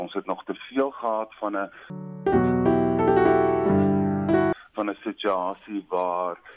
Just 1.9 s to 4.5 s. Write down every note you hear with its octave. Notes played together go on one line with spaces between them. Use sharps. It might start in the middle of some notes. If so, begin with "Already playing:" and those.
Already playing: D3 F#3
G4
E2 B2 F#3 F#4
E4 G4
A4
G4
F#4
E4 G4
G2 D3 G3
E4
F#4